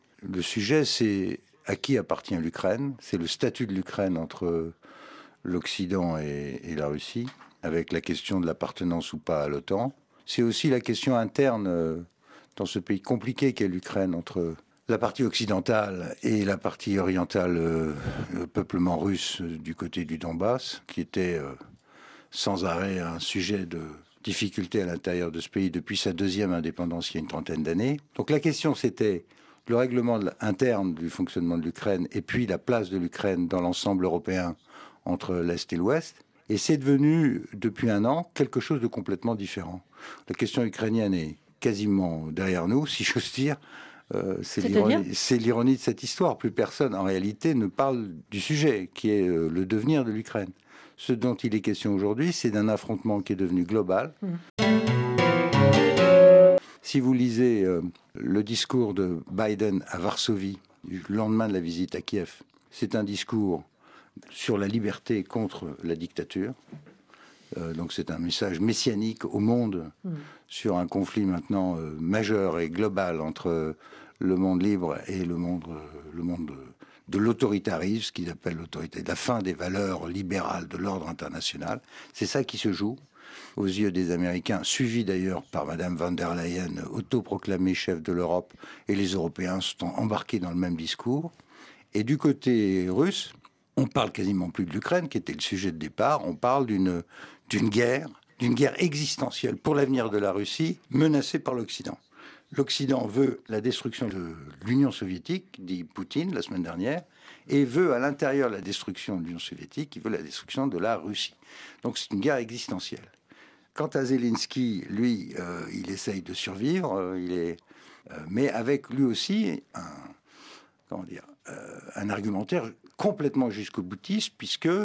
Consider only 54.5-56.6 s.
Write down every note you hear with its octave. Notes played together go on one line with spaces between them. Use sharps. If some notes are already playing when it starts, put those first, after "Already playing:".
G3 A3
B2
E3 F3 B3
G#2 C#3
A#3 D4 G4
F3 F#3 C#4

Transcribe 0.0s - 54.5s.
Le sujet, c'est à qui appartient l'Ukraine, c'est le statut de l'Ukraine entre l'Occident et, et, la Russie, avec la question de l'appartenance ou pas à l'OTAN. C'est aussi la question interne euh, dans ce pays compliqué qu'est l'Ukraine entre la partie occidentale et la partie orientale, euh, le peuplement russe du côté du Donbass, qui était euh, sans arrêt un sujet de difficulté à l'intérieur de ce pays depuis sa deuxième indépendance il y a une trentaine d'années. Donc la question c'était le règlement interne du fonctionnement de l'Ukraine et puis la place de l'Ukraine dans l'ensemble européen entre l'Est et l'Ouest. Et c'est devenu, depuis un an, quelque chose de complètement différent. La question ukrainienne est quasiment derrière nous, si j'ose dire. Euh, c'est l'ironie de cette histoire. Plus personne, en réalité, ne parle du sujet, qui est euh, le devenir de l'Ukraine. Ce dont il est question aujourd'hui, c'est d'un affrontement qui est devenu global. Mmh.